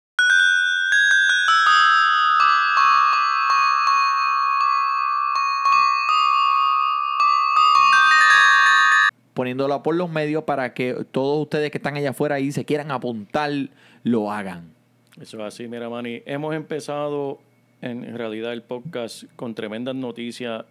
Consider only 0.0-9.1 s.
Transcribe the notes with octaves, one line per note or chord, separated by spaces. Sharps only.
F#6
G6
F#6
G#6
G6
F#6
E6
D#6
D6
C#6
D6
C#6
C#6
D6
C#6
C#6
D6
D#6
D6
D#6
C#6
G6
A#6
A6
G#6
A6
A6